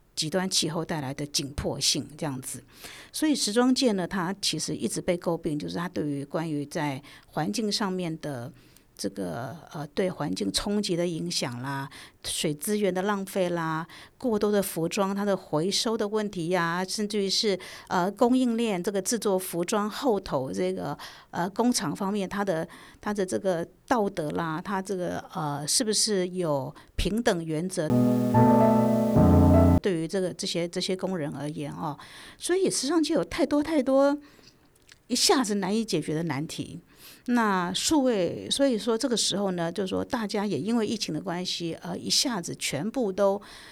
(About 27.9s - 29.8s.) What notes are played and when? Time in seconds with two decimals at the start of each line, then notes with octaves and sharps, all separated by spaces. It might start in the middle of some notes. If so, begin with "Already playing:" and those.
Already playing: B2 G#3
28.34 B2 A3 A5
28.47 D5
28.60 E5
29.13 F2 D3 G#3
29.54 E5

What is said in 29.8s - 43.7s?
对于这个这些这些工人而言哦，所以实际上就有太多太多一下子难以解决的难题。那数位，所以说这个时候呢，就是说大家也因为疫情的关系，呃，一下子全部都